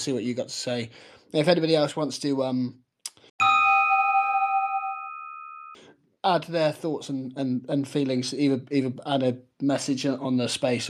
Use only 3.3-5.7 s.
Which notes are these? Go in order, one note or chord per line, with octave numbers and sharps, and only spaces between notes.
G5 D#6 E6 D#7